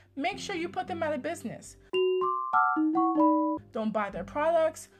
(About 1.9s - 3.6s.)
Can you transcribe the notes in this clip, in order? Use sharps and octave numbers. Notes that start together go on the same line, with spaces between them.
F#4 F7
C6 D6
F#5 A5 D6 E6 F6
D#4
E4 F#5 C#6
D#4 D5 B5